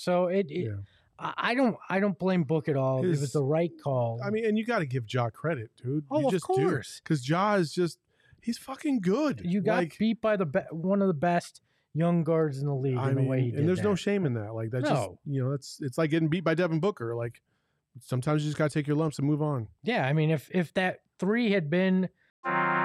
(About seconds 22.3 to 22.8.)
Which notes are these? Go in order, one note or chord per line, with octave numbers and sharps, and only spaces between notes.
D#3 F#3 C4 F4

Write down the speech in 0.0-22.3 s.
So it, it Yeah. I don't I don't blame Book at all. it His- was the right call. I mean, and you got to give Ja credit, dude. Oh, you of just course. because Ja is just he's fucking good. you got like, beat by the be- one of the best young guards in the league I in the way he mean, did and there's no shame in that. Like that's just you know, it's it's like getting beat by Devin Booker. Like sometimes you just got to take your lumps and move on. Yeah, I mean, if if that three had been